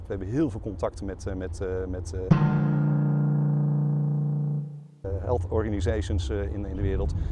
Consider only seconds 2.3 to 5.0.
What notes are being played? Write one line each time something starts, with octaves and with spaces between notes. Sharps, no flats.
D3 F3 G#3